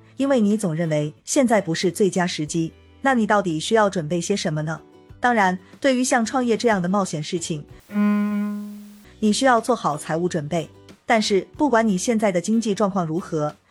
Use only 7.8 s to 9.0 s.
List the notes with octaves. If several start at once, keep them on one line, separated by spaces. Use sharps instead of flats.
G#3